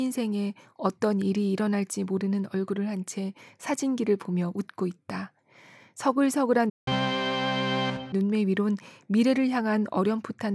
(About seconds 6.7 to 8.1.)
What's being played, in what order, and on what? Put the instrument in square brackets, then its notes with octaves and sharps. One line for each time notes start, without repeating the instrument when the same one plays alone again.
[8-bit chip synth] C3 G3 [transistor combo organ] C4 G5